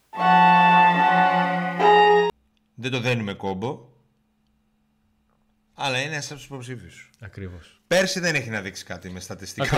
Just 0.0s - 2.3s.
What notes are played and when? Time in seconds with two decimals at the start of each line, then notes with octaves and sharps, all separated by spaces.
0.17 F3 F#5 A5 C#6
0.94 C#4 F#5
1.79 G#4 A#5